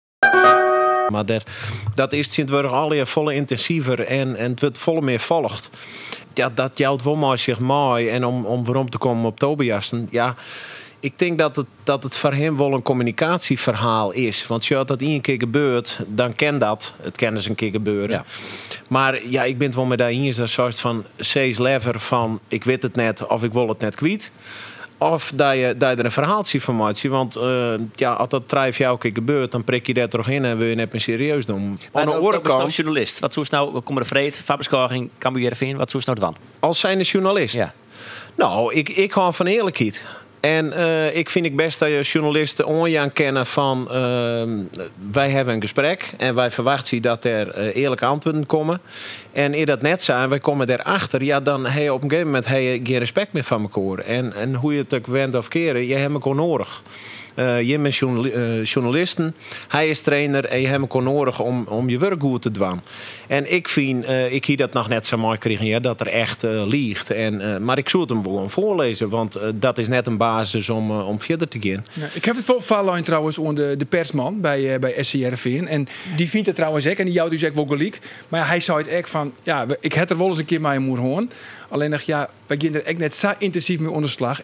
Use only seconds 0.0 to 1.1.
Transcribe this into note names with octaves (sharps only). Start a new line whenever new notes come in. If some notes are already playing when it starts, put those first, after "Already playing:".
G5
F#4
D#5